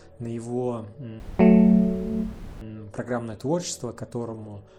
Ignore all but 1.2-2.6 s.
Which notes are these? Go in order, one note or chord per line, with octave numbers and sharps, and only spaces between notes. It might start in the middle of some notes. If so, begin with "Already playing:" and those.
F#3 A3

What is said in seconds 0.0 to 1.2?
на его